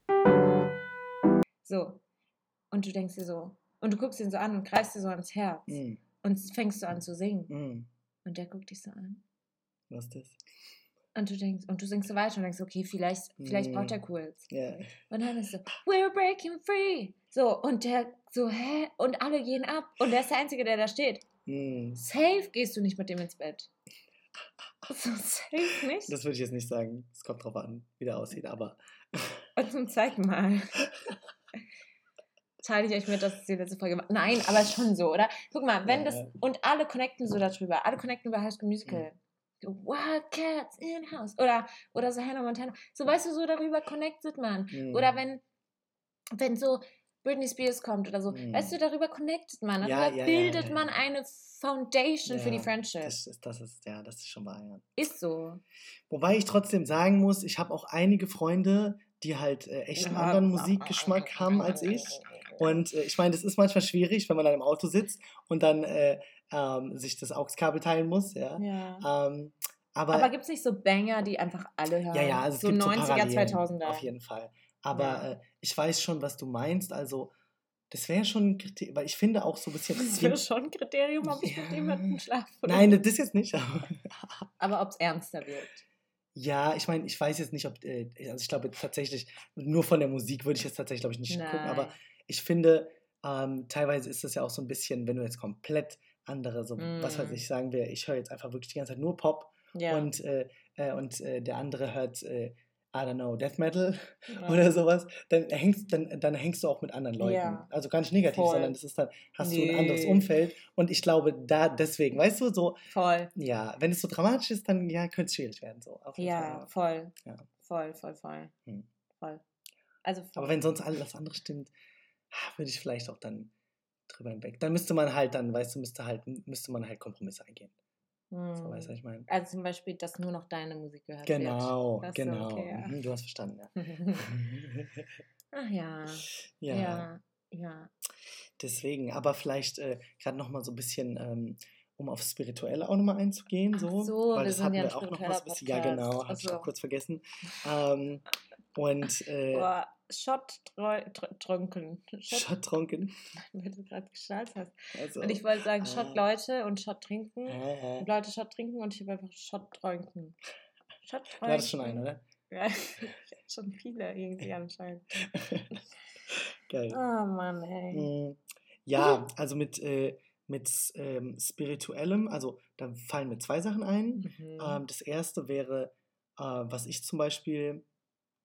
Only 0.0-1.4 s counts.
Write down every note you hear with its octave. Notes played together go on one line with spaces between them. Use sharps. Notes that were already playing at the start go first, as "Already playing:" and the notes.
G4
G2 D3 F#3 B4
E3 G3 B3